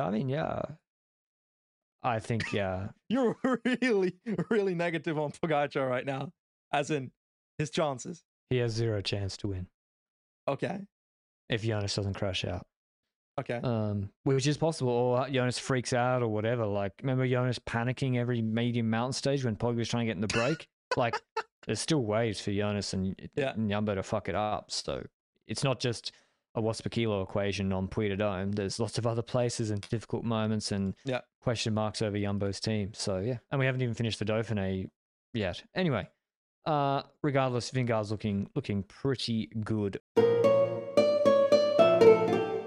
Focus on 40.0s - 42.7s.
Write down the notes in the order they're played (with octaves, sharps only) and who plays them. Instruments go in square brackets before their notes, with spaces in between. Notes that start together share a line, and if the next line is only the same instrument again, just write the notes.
[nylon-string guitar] A#2 F3 A#4
C#5
D5
C#5
D5
A#2 F3 E5
A#4
A4
F4
G4